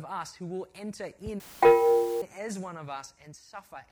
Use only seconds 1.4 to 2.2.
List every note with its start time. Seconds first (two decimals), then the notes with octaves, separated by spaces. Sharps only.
1.62 F4 A#4 G5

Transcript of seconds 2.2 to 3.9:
as one of us and suffer